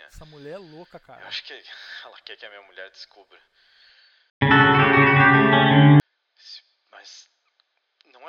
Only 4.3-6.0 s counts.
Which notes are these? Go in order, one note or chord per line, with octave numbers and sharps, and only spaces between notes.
C#3
F#4 A4
C#3
F#4
C#3 G4
C#3 F#4
F#4
C#3 G4
A3
C#4
D3